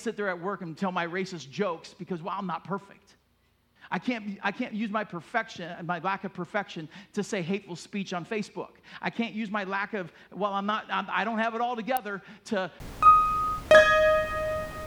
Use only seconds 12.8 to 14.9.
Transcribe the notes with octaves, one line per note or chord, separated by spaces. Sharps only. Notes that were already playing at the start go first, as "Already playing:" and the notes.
D#6
D#5 G#6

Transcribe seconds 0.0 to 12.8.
sit there at work and tell my racist jokes because, well, I'm not perfect. I can't, I can't use my perfection, my lack of perfection, to say hateful speech on Facebook. I can't use my lack of, well, I'm not, I'm, I do not have it all together to,